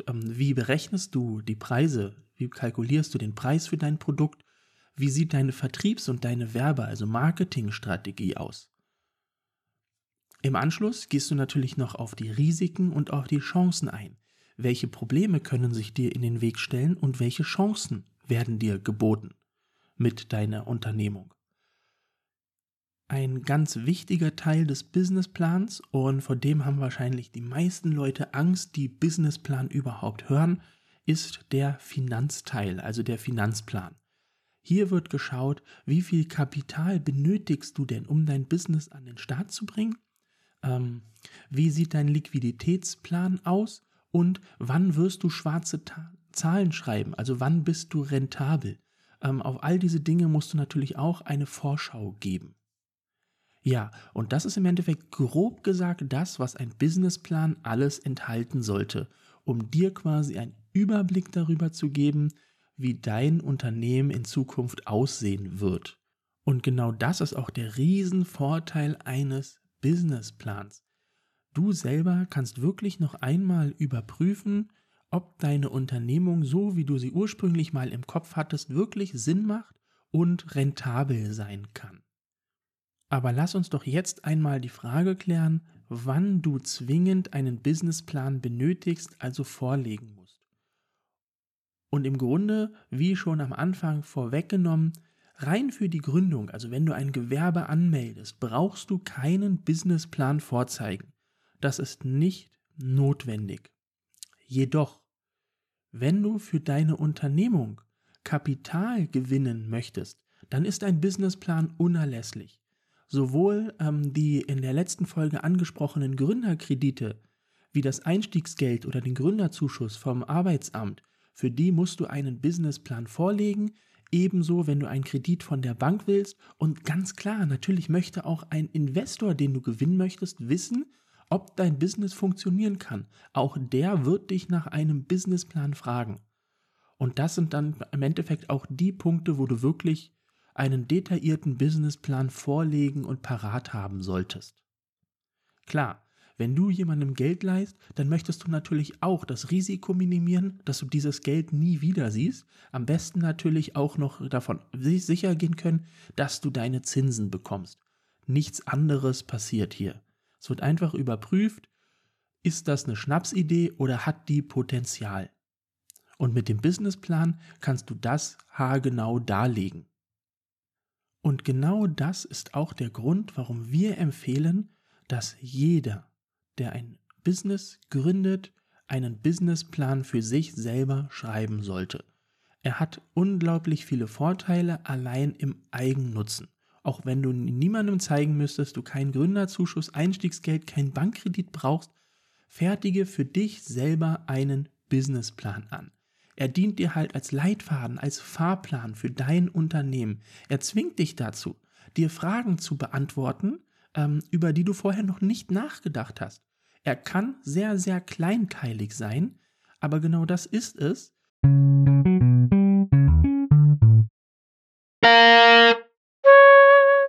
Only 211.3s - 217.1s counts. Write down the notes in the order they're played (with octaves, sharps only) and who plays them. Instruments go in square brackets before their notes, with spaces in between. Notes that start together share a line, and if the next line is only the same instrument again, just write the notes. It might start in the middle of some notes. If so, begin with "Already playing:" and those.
[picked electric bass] C#3
C#3
F#3
B2
G3
C#3
D#2
C#4
D3
A2
[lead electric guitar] A#4 F5
[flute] C#5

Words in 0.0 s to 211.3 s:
Ähm, wie berechnest du die Preise? Wie kalkulierst du den Preis für dein Produkt? Wie sieht deine Vertriebs- und deine Werbe-, also Marketingstrategie aus? Im Anschluss gehst du natürlich noch auf die Risiken und auf die Chancen ein. Welche Probleme können sich dir in den Weg stellen und welche Chancen werden dir geboten mit deiner Unternehmung? Ein ganz wichtiger Teil des Businessplans und vor dem haben wahrscheinlich die meisten Leute Angst, die Businessplan überhaupt hören, ist der Finanzteil, also der Finanzplan. Hier wird geschaut, wie viel Kapital benötigst du denn, um dein Business an den Start zu bringen? Ähm, wie sieht dein Liquiditätsplan aus? Und wann wirst du schwarze Ta Zahlen schreiben? Also wann bist du rentabel? Ähm, auf all diese Dinge musst du natürlich auch eine Vorschau geben. Ja, und das ist im Endeffekt grob gesagt das, was ein Businessplan alles enthalten sollte, um dir quasi einen Überblick darüber zu geben, wie dein Unternehmen in Zukunft aussehen wird. Und genau das ist auch der Riesenvorteil eines Businessplans. Du selber kannst wirklich noch einmal überprüfen, ob deine Unternehmung so, wie du sie ursprünglich mal im Kopf hattest, wirklich Sinn macht und rentabel sein kann. Aber lass uns doch jetzt einmal die Frage klären, wann du zwingend einen Businessplan benötigst, also vorlegen musst. Und im Grunde, wie schon am Anfang vorweggenommen, Rein für die Gründung, also wenn du ein Gewerbe anmeldest, brauchst du keinen Businessplan vorzeigen. Das ist nicht notwendig. Jedoch, wenn du für deine Unternehmung Kapital gewinnen möchtest, dann ist ein Businessplan unerlässlich. Sowohl ähm, die in der letzten Folge angesprochenen Gründerkredite wie das Einstiegsgeld oder den Gründerzuschuss vom Arbeitsamt, für die musst du einen Businessplan vorlegen, ebenso wenn du einen Kredit von der Bank willst und ganz klar, natürlich möchte auch ein Investor, den du gewinnen möchtest, wissen, ob dein Business funktionieren kann. Auch der wird dich nach einem Businessplan fragen. Und das sind dann im Endeffekt auch die Punkte, wo du wirklich einen detaillierten Businessplan vorlegen und parat haben solltest. Klar, wenn du jemandem Geld leist, dann möchtest du natürlich auch das Risiko minimieren, dass du dieses Geld nie wieder siehst. Am besten natürlich auch noch davon sicher gehen können, dass du deine Zinsen bekommst. Nichts anderes passiert hier. Es wird einfach überprüft, ist das eine Schnapsidee oder hat die Potenzial? Und mit dem Businessplan kannst du das haargenau darlegen. Und genau das ist auch der Grund, warum wir empfehlen, dass jeder der ein Business gründet, einen Businessplan für sich selber schreiben sollte. Er hat unglaublich viele Vorteile allein im Eigennutzen. Auch wenn du niemandem zeigen müsstest, du keinen Gründerzuschuss, Einstiegsgeld, keinen Bankkredit brauchst, fertige für dich selber einen Businessplan an. Er dient dir halt als Leitfaden, als Fahrplan für dein Unternehmen. Er zwingt dich dazu, dir Fragen zu beantworten, ähm, über die du vorher noch nicht nachgedacht hast. Er kann sehr, sehr kleinteilig sein, aber genau das ist es,